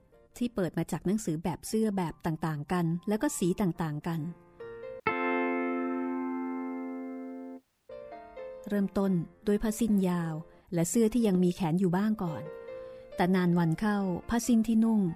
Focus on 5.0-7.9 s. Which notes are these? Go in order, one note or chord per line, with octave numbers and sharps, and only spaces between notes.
C4 F4 A4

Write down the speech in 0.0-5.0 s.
ที่เปิดมาจากหนังสือแบบเสื้อแบบต่างๆกัน แล้วก็สีต่างๆกัน